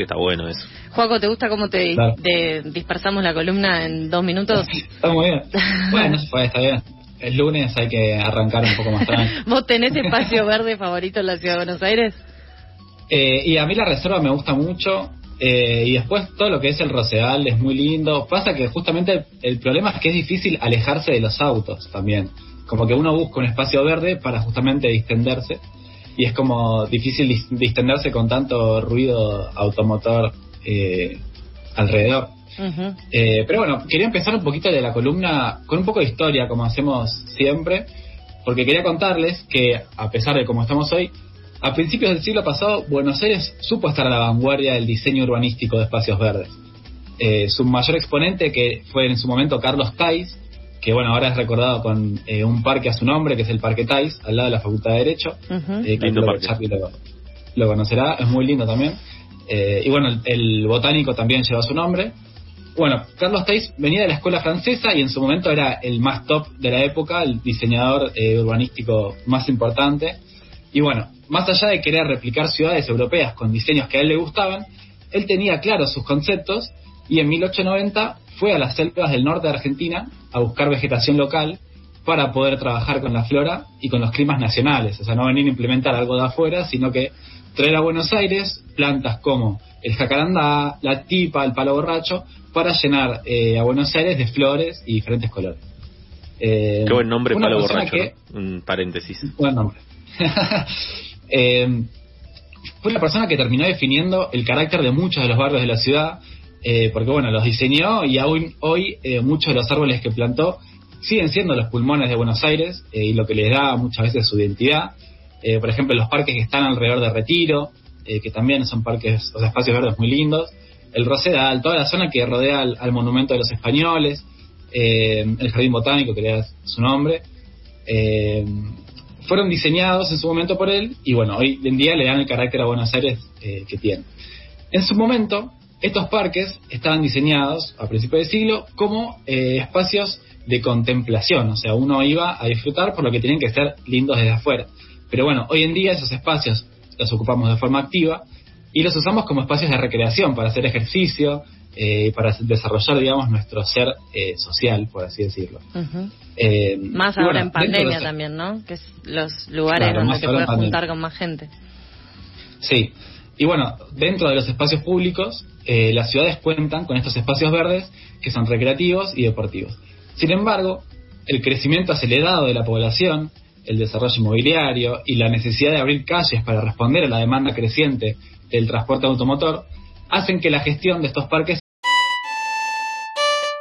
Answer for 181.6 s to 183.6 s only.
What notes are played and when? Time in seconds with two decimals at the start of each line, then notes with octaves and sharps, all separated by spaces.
181.84 B5
182.25 A5
183.16 D5